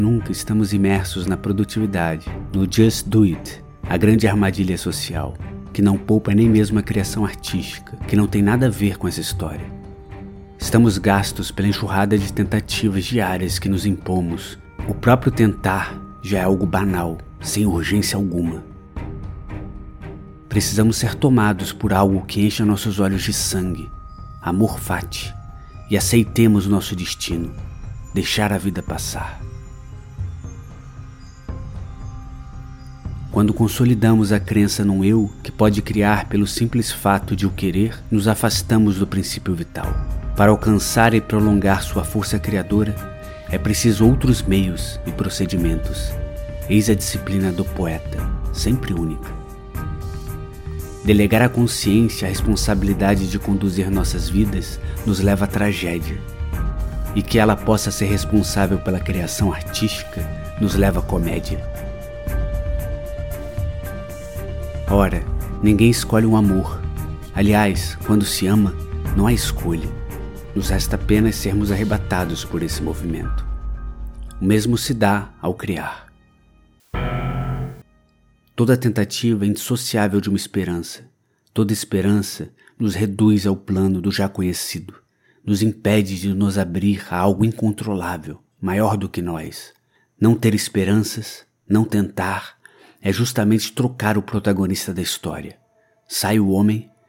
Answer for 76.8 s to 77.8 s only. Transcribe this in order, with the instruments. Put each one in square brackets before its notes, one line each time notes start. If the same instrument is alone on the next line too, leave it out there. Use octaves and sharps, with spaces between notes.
[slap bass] F1 B2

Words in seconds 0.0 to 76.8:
nunca, estamos imersos na produtividade, no just do it, a grande armadilha social, que não poupa nem mesmo a criação artística, que não tem nada a ver com essa história. Estamos gastos pela enxurrada de tentativas diárias que nos impomos. O próprio tentar já é algo banal, sem urgência alguma. Precisamos ser tomados por algo que encha nossos olhos de sangue, amor fati, e aceitemos nosso destino, deixar a vida passar. Quando consolidamos a crença num eu que pode criar pelo simples fato de o querer, nos afastamos do princípio vital. Para alcançar e prolongar sua força criadora, é preciso outros meios e procedimentos. Eis a disciplina do poeta, sempre única. Delegar à consciência a responsabilidade de conduzir nossas vidas nos leva à tragédia. E que ela possa ser responsável pela criação artística nos leva à comédia. Ora, ninguém escolhe um amor. Aliás, quando se ama, não há escolha. Nos resta apenas sermos arrebatados por esse movimento. O mesmo se dá ao criar.